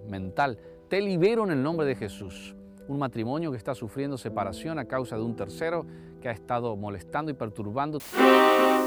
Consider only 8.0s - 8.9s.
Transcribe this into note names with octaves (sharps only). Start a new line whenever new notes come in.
C4 D#4 F#4 G4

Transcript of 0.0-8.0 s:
mental. Te libero en el nombre de Jesús. Un matrimonio que está sufriendo separación a causa de un tercero que ha estado molestando y perturbando.